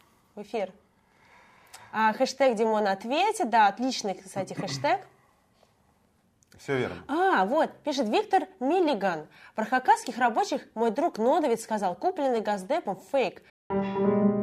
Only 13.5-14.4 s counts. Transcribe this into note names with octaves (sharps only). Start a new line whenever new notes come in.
G3
G3
G#3
G#3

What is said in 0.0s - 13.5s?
в эфир. А, хэштег Димон ответит. Да, отличный, кстати, хэштег. Все верно. А, вот, пишет Виктор Миллиган. Про хакасских рабочих мой друг Нодовец сказал, купленный Газдепом фейк.